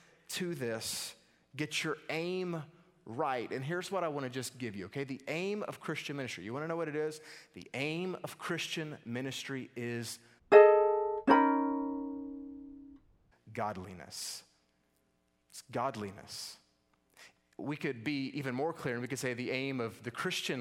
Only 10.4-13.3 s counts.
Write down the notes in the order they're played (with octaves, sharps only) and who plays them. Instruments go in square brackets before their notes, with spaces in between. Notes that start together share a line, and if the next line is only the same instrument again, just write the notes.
[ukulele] G#4 A4 D#5
C#4 D#4 A#4 B5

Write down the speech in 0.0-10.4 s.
to this. Get your aim right. And here's what I want to just give you, okay? The aim of Christian ministry. You want to know what it is? The aim of Christian ministry is